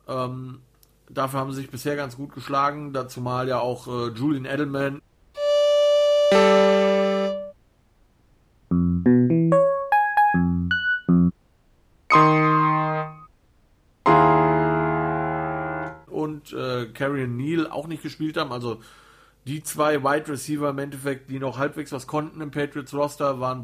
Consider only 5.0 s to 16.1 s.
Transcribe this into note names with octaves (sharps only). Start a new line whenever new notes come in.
D5
G3 A4
F2
B2
E3
C#5
G#5
G#5
F2
F#6
F2
D#3 C6 D#6 C#7
D#2 E4 G#4 F5 A#5 C6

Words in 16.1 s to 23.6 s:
und äh, Carrion Neal auch nicht gespielt haben. Also die zwei Wide Receiver im Endeffekt, die noch halbwegs was konnten im Patriots Roster, waren